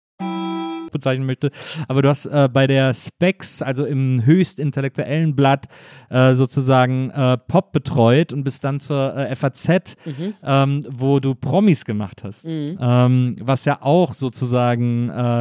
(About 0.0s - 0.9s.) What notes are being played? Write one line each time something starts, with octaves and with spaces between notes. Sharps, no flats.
F#3 E4 G5